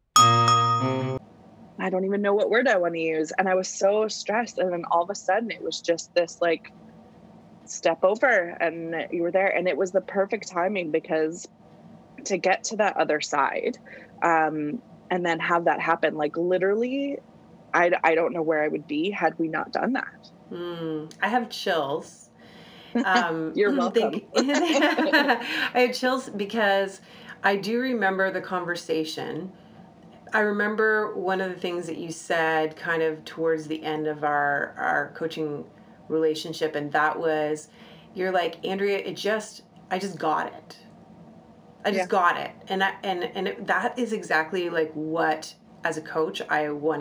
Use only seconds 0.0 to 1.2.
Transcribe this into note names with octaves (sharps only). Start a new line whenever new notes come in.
A#2 A#3 D#6
D#6
C3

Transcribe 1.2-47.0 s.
i don't even know what word i want to use and i was so stressed and then all of a sudden it was just this like step over and you were there and it was the perfect timing because to get to that other side um, and then have that happen like literally I, I don't know where i would be had we not done that. Mm, i have chills. Um, you're welcome. think, i have chills because i do remember the conversation. I remember one of the things that you said kind of towards the end of our, our coaching relationship and that was you're like andrea it just i just got it. I just yeah. got it. And I, and and it, that is exactly like what as a coach i want